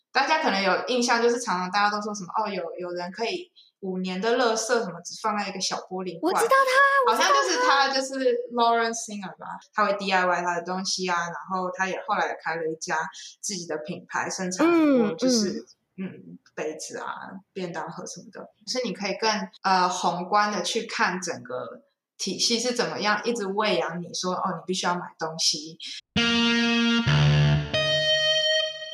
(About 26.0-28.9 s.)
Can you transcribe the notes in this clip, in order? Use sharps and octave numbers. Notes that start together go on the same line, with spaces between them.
A#3
D2
D#5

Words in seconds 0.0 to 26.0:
大家可能有印象，就是常常大家都说什么哦，有有人可以五年的乐色什么只放在一个小玻璃罐，我知道 她，好像就是她，就是 Lauren Singer 吧，她会 DIY 她的东西啊，然后她也后来也开了一家 自己的品牌，生产嗯，就是嗯，嗯杯子啊、便当盒什么的，就是你可以更呃宏观的去看整个。体系是怎么样一直喂养你说哦，你必须要买东西